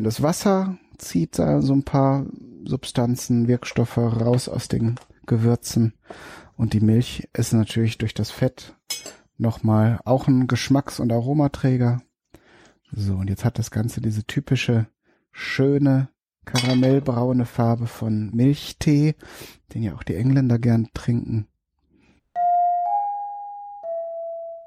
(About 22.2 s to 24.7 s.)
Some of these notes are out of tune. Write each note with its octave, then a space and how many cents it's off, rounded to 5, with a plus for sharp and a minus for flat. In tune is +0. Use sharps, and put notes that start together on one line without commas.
F5 +15
G#5 -30
E5 +20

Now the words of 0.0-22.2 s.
Das Wasser zieht so ein paar Substanzen, Wirkstoffe raus aus den Gewürzen. Und die Milch ist natürlich durch das Fett nochmal auch ein Geschmacks- und Aromaträger. So, und jetzt hat das Ganze diese typische schöne karamellbraune Farbe von Milchtee, den ja auch die Engländer gern trinken.